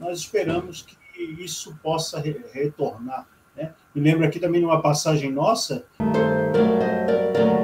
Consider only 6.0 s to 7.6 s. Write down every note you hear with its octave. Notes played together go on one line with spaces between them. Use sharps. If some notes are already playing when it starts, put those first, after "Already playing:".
Already playing: G2 D#3 A3
A4 C5
G2 F#3 A3 A#4 D5
C5 D#5
A#4 D5
D#2 D3 F#3 A3 A#4 D5